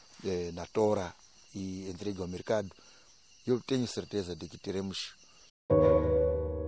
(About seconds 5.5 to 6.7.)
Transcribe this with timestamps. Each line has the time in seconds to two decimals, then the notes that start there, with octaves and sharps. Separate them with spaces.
5.70 D#2 B4 C#5
5.83 B4 C#5